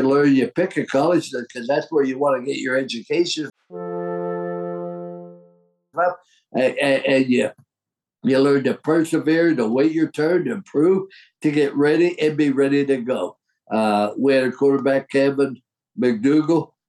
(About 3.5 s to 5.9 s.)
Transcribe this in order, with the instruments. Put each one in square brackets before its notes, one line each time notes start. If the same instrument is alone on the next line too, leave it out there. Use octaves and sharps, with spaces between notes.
[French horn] F3 [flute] A4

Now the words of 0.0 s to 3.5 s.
learn, you pick a college because that's where you want to get your education